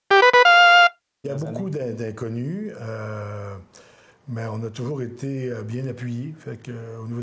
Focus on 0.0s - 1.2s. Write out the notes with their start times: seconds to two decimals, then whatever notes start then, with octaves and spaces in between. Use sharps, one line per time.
0.11 G4
0.22 B4
0.34 B4
0.45 F5